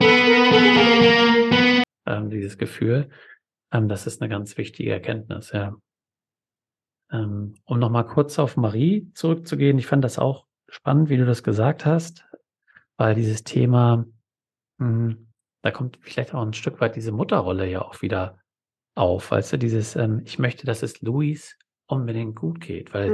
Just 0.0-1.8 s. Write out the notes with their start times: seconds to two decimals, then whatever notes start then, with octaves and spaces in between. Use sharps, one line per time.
0.01 B3 A4
0.26 A#4
0.52 B3 A4
0.64 G#4
0.76 A#3 G#4
0.85 B4
0.89 A#4
1.02 A#3 A#4
1.52 B3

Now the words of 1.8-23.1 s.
ähm, dieses Gefühl. Ähm, das ist eine ganz wichtige Erkenntnis, ja. Ähm, um nochmal kurz auf Marie zurückzugehen, ich fand das auch spannend, wie du das gesagt hast, weil dieses Thema, mh, hm, da kommt vielleicht auch ein Stück weit diese Mutterrolle ja auch wieder auf, weißt du, dieses, ähm, ich möchte, dass es Luis unbedingt gut geht, weil mhm.